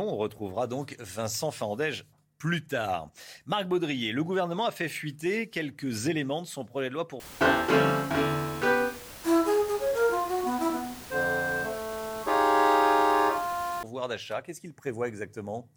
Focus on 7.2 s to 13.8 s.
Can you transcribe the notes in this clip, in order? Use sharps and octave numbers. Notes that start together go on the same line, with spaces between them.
E2 G4 A4 C5 C6 F#6
D3 F3 G3 A3 C4 C#4
E2 D3
B3 G4 B4
E4
G#4
G#4
C#5
A#4
F4
F#4
B3
E4
B3
F2 D3 C5
A3
D#4 F4 G4 G#4 C#5
F4